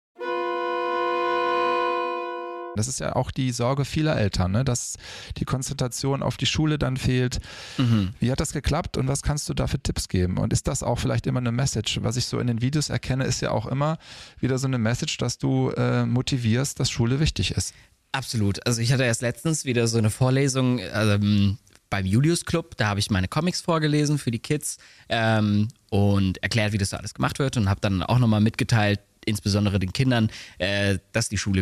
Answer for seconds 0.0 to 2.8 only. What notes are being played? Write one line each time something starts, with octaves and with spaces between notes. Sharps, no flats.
F4 B4